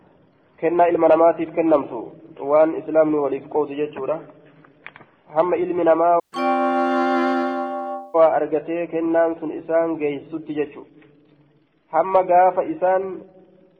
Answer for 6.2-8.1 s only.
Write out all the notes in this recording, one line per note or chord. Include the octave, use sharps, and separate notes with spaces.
C4 F4 D5 G5 C#6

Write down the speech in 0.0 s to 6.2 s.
Kennaa ilma namaatiif kennamtu waan islaamni waliif qoodu jechuudha. Hamma ilmi namaa